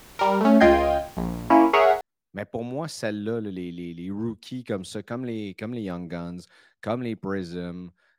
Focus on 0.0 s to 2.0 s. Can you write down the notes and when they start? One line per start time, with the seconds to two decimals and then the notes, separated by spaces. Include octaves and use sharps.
0.19 G3 A#4
0.41 A3 C#4
0.60 C#2 F4 D#5 G5 G#6 C7
1.17 A#1
1.50 A#3 C#4 E4
1.73 G#4 A#4 C#5 E5 F#5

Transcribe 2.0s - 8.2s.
Mais pour moi, celles-là, les, rookies comme ça, comme les, comme les Young Guns, comme les Prism,